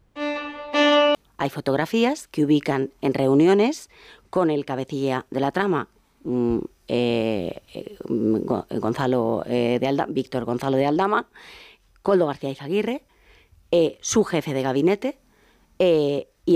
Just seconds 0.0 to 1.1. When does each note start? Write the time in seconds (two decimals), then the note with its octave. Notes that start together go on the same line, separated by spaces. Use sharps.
0.17 D4
0.73 D4